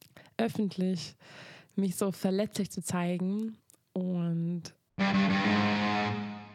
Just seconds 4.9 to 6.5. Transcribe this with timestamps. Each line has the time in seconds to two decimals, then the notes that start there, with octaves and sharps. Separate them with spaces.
4.99 G2
5.13 G2
5.29 G2
5.44 G#2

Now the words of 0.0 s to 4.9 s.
öffentlich mich so verletzlich zu zeigen. Und